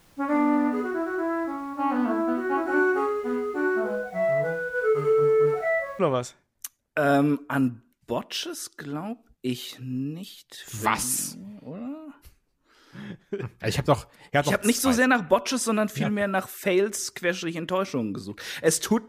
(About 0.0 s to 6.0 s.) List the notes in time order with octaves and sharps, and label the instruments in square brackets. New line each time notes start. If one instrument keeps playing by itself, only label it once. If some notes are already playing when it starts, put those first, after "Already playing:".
[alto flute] C#4
[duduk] B3 [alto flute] D4
[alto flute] G#4
F#4
E4
F#4
E4
C#4
[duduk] C#4 [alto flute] D4
[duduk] B3
[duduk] A3 [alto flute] E4
[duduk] B3
[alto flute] F#4
[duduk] C#4
[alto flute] E4
[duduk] C#4 [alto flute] F#4
[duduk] D4
[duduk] C#4 [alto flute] G#4
[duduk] B3 [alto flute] G#4
[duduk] D4 [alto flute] F#4
[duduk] A3
[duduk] G#3 [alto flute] B4
[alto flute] F#5
[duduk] F#3 [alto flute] E5
[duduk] C#3
D3
[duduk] E3 [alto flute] B4
[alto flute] B4
A4
[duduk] D3 [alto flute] G#4
[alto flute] A4
[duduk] D3
D3
[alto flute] F#5
E5
C#5